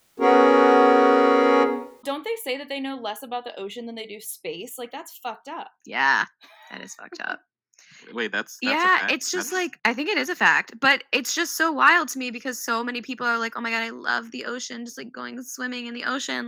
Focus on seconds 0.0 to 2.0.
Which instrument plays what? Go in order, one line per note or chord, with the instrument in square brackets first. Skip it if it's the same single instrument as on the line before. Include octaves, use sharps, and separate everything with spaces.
[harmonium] B3 C#4 F#4 G#4 A#4